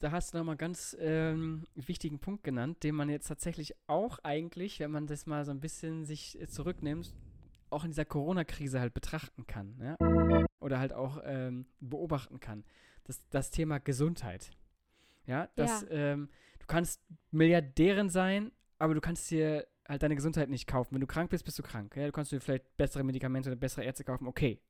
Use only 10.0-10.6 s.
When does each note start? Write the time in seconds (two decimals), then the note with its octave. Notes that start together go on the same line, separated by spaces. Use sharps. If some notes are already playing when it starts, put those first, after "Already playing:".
Already playing: E2 E3 A3 E4
10.30 D5